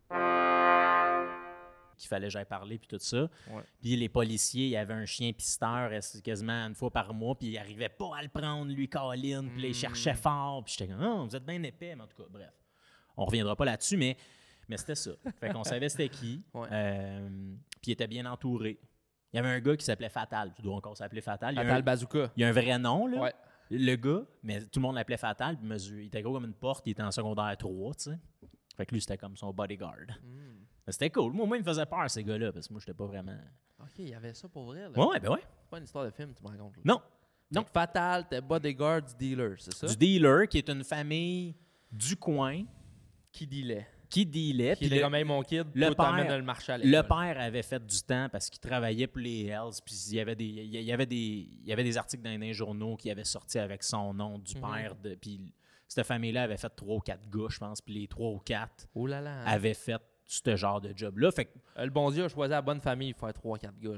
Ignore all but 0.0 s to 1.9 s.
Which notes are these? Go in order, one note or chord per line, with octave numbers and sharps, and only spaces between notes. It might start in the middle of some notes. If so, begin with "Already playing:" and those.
F2 C3 F3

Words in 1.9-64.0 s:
qu'il fallait que j'aille parler, puis tout ça. Puis les policiers, il y avait un chien pisteur c'est quasiment une fois par mois, puis il arrivait pas à le prendre, lui, Colin, puis là, il cherchait fort, puis j'étais comme, oh, vous êtes bien épais, mais en tout cas, bref. on reviendra pas là-dessus, mais, mais c'était ça. Fait qu'on savait c'était qui. Ouais. Euh, puis il était bien entouré. Il y avait un gars qui s'appelait Fatal. Tu dois encore s'appeler Fatal. Il y, a Fatal un, Bazooka. il y a un vrai nom, là. Ouais. Le gars, mais tout le monde l'appelait Fatal. Puis mesure, il était gros comme une porte. Il était en secondaire 3, tu sais. Fait que lui, c'était comme son bodyguard. Hmm. C'était cool. Moi, moi, il me faisait peur, ces gars-là, parce que moi, j'étais pas vraiment. Ok, il y avait ça pour vrai. Là. Ouais, ouais, ben ouais. C'est pas une histoire de film, tu me racontes. là. Non. Donc, Fatal, t'es bodyguard du dealer, c'est ça? Du dealer, qui est une famille du coin, Qui dealait. Qui dealait. Qui était comme, hey, mon kid, le père- le marché à le l'école. père avait fait du temps parce qu'il travaillait pour les Hells. Puis il y avait des, il y avait des, il y avait des articles dans les journaux qui avaient sorti avec son nom Mhm. du père. De, puis cette famille-là avait fait trois ou quatre gars, je pense. Puis les trois ou quatre Oh là là. avaient fait ce genre de job-là. Fait que Euh, Le bon Dieu a choisi la bonne famille pour faire 3-4 gars.